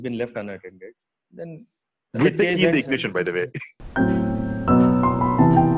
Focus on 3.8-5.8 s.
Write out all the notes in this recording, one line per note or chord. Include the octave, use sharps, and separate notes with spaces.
A2 F#3 C4 G6
B2 F#3 B3 E6
C6
B5
C3 E3 B3 A5
G5